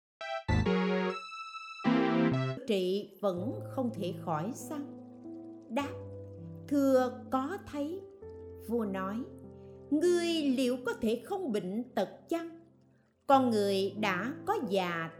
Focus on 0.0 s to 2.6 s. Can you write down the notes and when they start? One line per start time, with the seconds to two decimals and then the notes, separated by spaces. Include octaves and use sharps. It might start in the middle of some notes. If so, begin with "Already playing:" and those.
0.21 E5 G5
0.48 G#1 D#2 G#2 A5 B6
0.66 F#3 G#4 A#4 C#5
1.10 E6
1.84 E3 A#3 C4 E4 G4
2.32 C3 E5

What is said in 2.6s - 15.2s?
trị vẫn không thể khỏi sao? Đáp, thưa, có thấy. Vua nói ngươi liệu có thể không bệnh tật chăng? Con người đã có già